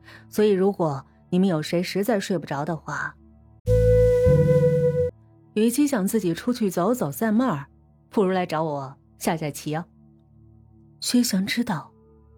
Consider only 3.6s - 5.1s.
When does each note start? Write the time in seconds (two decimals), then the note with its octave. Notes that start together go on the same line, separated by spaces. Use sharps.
3.67 A1 B4
4.26 F#2 D3 E3